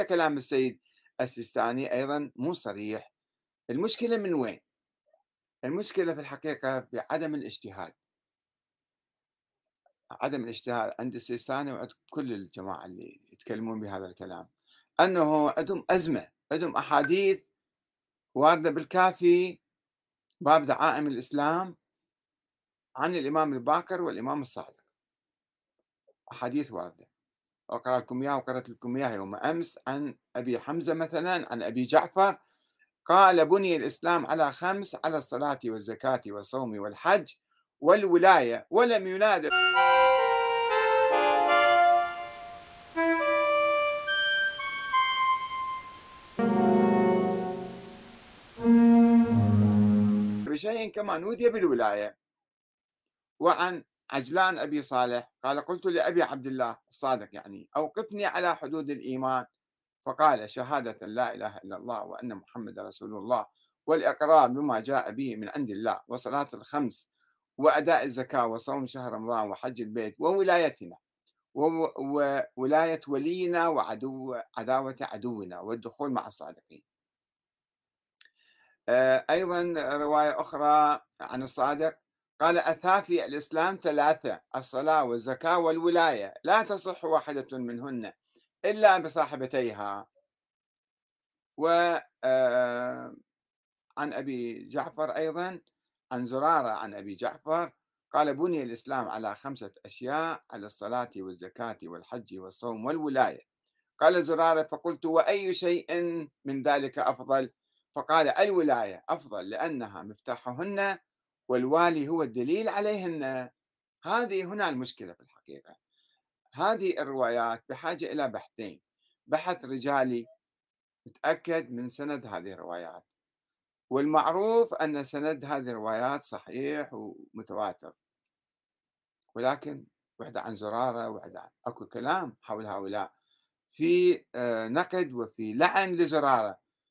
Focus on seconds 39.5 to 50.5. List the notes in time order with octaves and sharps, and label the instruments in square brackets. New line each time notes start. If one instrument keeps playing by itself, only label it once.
[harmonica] F#4 F6
C5 G5 B5
A#4
A4 C5
D4 F4 G#4
F4 D5 F5
[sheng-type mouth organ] E4
D5
G6
C#6
C6
[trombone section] A2 C3 F#3 [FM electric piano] G#3 [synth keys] A#3 [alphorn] F#4
[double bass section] A#3
G#2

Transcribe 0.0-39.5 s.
كلام السيد السيستاني أيضا مو صريح. المشكلة من وين؟ المشكلة في الحقيقة بعدم الاجتهاد. عدم الاجتهاد عند السيستاني وعند كل الجماعة اللي يتكلمون بهذا الكلام. أنه عندهم أزمة عندهم أحاديث واردة بالكافي باب دعائم الإسلام عن الإمام الباكر والإمام الصادق. أحاديث واردة وأقرأ لكم إياها وقرأت لكم إياها يوم أمس عن أبي حمزة مثلا عن أبي جعفر قال بني الإسلام على خمس على الصلاة والزكاة والصوم والحج والولاية ولم ينادى